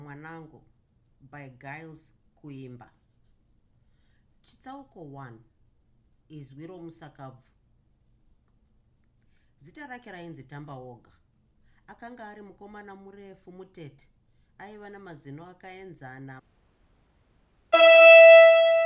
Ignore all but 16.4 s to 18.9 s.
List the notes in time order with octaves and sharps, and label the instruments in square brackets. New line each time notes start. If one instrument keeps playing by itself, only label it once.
[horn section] E5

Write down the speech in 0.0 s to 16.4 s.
mwanangu by giles kuimba chitsauko 1 izwi romusakabvu zita rake rainzi tamba woga. Akanga ari mukomana murefu mutete. Aiva namazino akaenzana